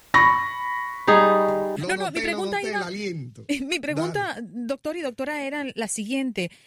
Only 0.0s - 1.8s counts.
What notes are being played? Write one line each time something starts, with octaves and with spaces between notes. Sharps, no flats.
B5 C#6 A#6
G3 D#4 G#4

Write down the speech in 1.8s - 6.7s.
Lo no, no, noté, mi lo pregunta aliento. Mi pregunta, doctor y doctora, era la siguiente.